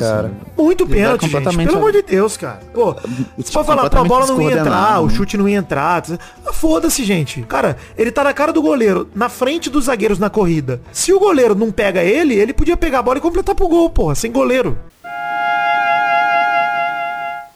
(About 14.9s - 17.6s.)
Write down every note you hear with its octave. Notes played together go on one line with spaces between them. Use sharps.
F5 G#5